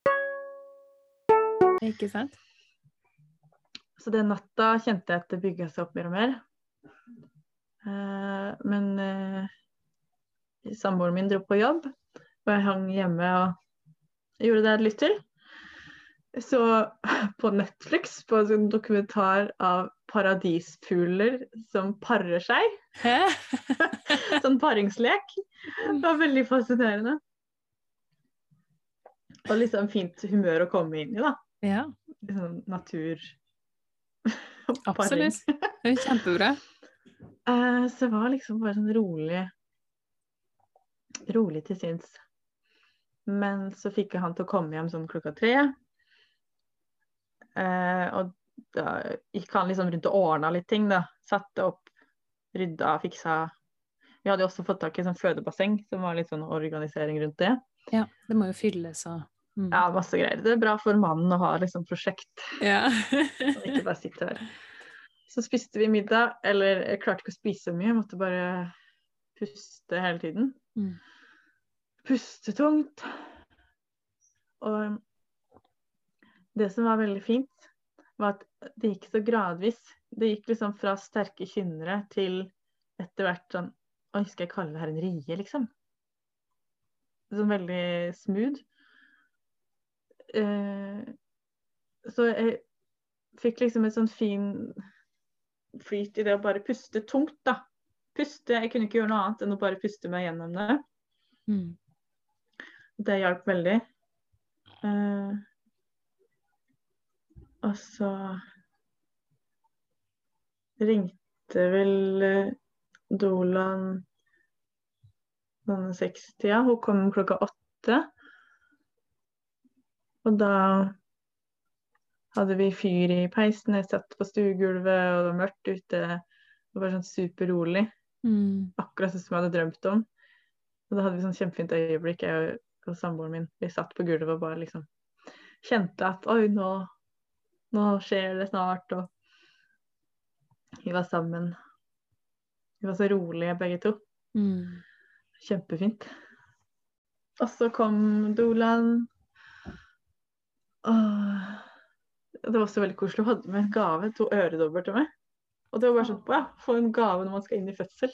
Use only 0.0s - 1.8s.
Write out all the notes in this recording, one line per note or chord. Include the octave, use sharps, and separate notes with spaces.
C#5
A4
F#4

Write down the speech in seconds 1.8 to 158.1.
Ikke sant? Så den natta kjente jeg at det bygga seg opp mer og mer. Uh, men uh, samboeren min dro på jobb, og jeg hang hjemme og gjorde det jeg lyst til. Så på Netflix, på en sånn dokumentar av paradisfugler som parer seg, sånn paringslek, det var veldig fascinerende. Og liksom fint humør å komme inn i, da. Ja, Sånn natur. absolutt. Det er kjempebra. Eh, så jeg var liksom bare sånn rolig Rolig til sinns. Men så fikk jeg han til å komme hjem sånn klokka tre. Eh, og da gikk han liksom rundt og ordna litt ting, da. Satte opp, rydda, fiksa. Vi hadde også fått tak i sånn fødebasseng, som var litt sånn organisering rundt det. Ja, det må jo fylles og. Ja, masse greier. Det er bra for mannen å ha liksom prosjekt, Ja. så ikke bare sitte her. Så spiste vi middag, eller jeg klarte ikke å spise så mye, måtte bare puste hele tiden. Mm. Puste tungt. Og det som var veldig fint, var at det gikk så gradvis. Det gikk liksom fra sterke kynnere til etter hvert sånn Oi, skal jeg kalle det her en rie, liksom? Sånn veldig smooth. Eh, så jeg fikk liksom et sånn fin flyt i det å bare puste tungt, da. Puste, Jeg kunne ikke gjøre noe annet enn å bare puste meg gjennom det. Mm. Det hjalp veldig. Uh, og så ringte vel eh, Dolan denne sekstida. Hun kom klokka åtte. Og da hadde vi fyr i peisen, jeg satt på stuegulvet, og det var mørkt ute. Det var sånn superrolig. Mm. Akkurat sånn som jeg hadde drømt om. Og da hadde vi sånn kjempefint øyeblikk, jeg og, og samboeren min. Vi satt på gulvet og bare liksom kjente at oi, nå, nå skjer det snart. Og vi var sammen. Vi var så rolige begge to. Mm. Kjempefint. Og så kom Dolan. Åh, det var også veldig koselig. Hun hadde med en gave, to øredobber til meg. Og det var bare sånn wow, få en gave når man skal inn i fødsel.